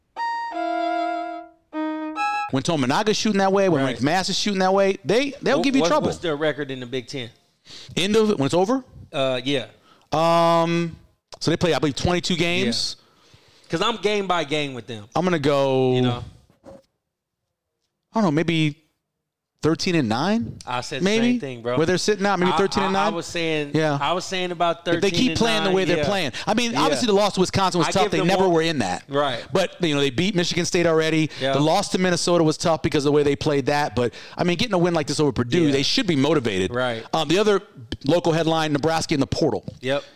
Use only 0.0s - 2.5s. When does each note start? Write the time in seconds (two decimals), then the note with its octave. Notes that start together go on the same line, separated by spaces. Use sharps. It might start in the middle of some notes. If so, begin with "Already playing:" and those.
0.16 A#5
0.52 E4 F5
1.73 D#4
2.16 G#5 E6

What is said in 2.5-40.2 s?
when Tominaga's shooting that way, when Right. Mast is shooting that way, they they'll give you What- trouble. What's their record in the Big Ten? End of it when it's over. Uh, yeah. Um, so they play, I believe, 22 games. Because I'm game by game with them. I'm gonna go. You know, I don't know, maybe 13 and nine. I said the maybe same thing, bro. Where they're sitting now, maybe I- 13 and nine. I was saying, Yeah. I was saying about 13. if they keep playing the nine, way they're playing. I mean, Yeah. obviously the loss to Wisconsin was I tough. They never were in that. Right. But you know, they beat Michigan State already. Yeah. The loss to Minnesota was tough because of the way they played that. But I mean, getting a win like this over Purdue, Yeah. they should be motivated. Right. Um, the other local headline: Nebraska in the portal. Yep.